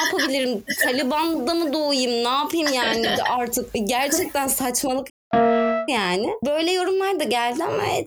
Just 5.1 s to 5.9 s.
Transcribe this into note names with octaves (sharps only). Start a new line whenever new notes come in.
A#3 E5